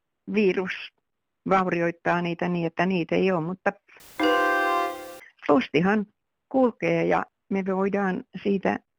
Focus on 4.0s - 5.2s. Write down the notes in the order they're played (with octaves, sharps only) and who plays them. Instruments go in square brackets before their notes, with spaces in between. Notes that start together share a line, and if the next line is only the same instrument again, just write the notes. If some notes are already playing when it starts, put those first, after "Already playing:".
[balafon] D#4 B4 [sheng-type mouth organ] F4 G4 C5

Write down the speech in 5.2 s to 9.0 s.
postihan kulkee ja me voidaan siitä